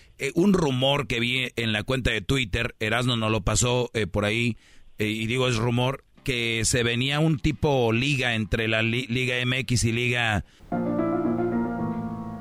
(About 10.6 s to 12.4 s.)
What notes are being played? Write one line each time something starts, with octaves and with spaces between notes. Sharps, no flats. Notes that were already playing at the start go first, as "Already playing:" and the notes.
A#2 F3 F4
D4
E4
F4
A#2 F3 E4
F4
A#3
A#3
A2 E3